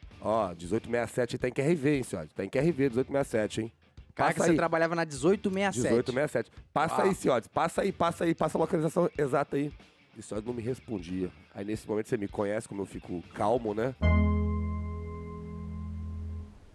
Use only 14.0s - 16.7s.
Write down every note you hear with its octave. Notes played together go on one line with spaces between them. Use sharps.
E2 G#3 C6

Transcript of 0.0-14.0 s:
ó, 1867 tá em QRV, hein, senhores? Tá em QRV, 1867, hein? Caraca, Passa você aí. trabalhava na 1867. 1867. Passa Uau. aí, senhores. Passa aí, passa aí, passa a localização exata aí. E senhores não me respondia. Aí nesse momento você me conhece, como eu fico calmo, né?